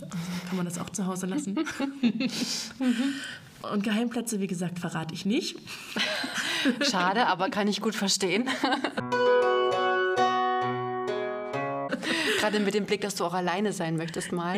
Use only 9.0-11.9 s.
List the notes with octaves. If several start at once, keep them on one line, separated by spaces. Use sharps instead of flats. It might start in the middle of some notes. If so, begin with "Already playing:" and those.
Already playing: B2
B4
G#3
F#4
F#3 F#4
B3 F#4
B2
G#3
C#3